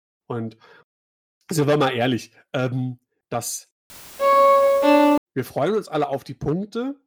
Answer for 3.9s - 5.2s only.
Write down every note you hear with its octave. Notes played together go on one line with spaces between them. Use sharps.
C#5
D4